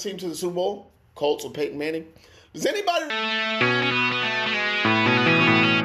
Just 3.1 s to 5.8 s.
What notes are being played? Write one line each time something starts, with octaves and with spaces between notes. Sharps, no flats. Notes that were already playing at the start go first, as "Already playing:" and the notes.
Already playing: A3
B2 C#4
C#4
B3
B3
A3
A3
G#3
A2 B3
B2 C#4
B3
E3 C#4
B2
A2 B3
C#4